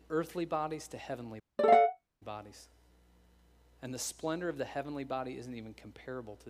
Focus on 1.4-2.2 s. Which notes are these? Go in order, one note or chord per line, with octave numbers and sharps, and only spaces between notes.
A4 D5 F5 F#5